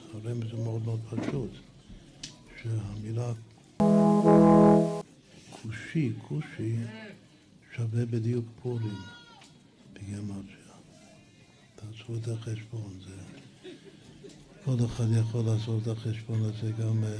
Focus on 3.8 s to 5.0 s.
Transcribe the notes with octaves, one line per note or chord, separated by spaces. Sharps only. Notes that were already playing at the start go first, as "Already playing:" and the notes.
Already playing: E3 G#3
E3 G#3